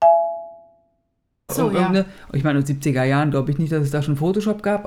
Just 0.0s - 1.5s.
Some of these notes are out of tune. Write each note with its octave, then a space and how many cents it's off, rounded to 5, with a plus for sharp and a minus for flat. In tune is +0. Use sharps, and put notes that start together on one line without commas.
E5 +35 G#5 +20